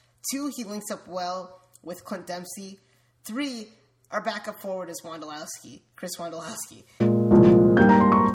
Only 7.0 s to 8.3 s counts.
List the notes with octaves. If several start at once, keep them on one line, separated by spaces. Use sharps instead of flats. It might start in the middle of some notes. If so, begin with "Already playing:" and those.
Already playing: A#2 G#3
C2 A#2 F3 G#3
G#2 G3 A#3 G6
A#5
C6
C#6